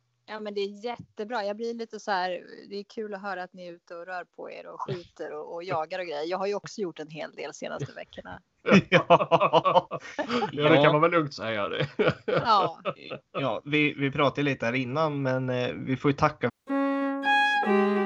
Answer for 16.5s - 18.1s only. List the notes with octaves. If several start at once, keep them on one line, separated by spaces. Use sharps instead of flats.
C#4
G#5
G#3 G4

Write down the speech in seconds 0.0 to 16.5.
Ja men det är jättebra. Jag blir lite så här, det är kul att höra att ni är ute och rör på er och skjuter och, och jagar och grejer. Jag har ju också gjort en hel del senaste veckorna. Ja. Ja, det kan man väl lugnt säga. Det. Ja, ja, vi, vi pratade lite här innan men eh, vi får ju tacka